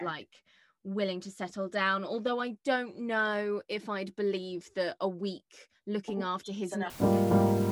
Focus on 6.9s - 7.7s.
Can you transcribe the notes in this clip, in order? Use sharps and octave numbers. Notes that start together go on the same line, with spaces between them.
G#2 G3 A#3 F4
G#2 G3 A#3 F4